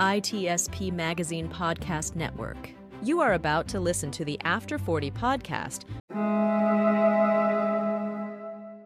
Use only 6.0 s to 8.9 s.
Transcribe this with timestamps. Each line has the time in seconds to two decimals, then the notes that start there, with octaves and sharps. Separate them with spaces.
6.13 G#3 E5